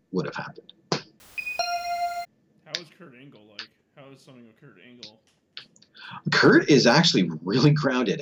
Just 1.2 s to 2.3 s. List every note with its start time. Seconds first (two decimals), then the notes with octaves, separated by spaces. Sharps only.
1.38 D#7
1.59 F5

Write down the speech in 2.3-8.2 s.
How is Kurt Angle like? How is something with Kurt Angle? Kurt is actually really grounded.